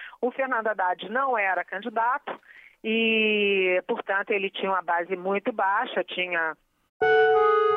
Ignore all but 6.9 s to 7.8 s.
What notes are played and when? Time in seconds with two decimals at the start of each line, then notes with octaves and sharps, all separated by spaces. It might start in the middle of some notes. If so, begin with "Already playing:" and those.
7.02 A4 F#5
7.35 G#4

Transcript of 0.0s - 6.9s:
O Fernando Haddad não era candidato e, portanto, ele tinha uma base muito baixa, tinha